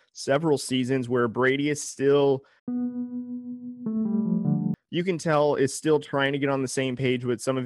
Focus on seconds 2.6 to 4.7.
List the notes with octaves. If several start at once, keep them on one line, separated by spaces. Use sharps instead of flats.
B3
A3
G3
F3
D3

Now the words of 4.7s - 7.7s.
you can tell, is still trying to get on the same page with some of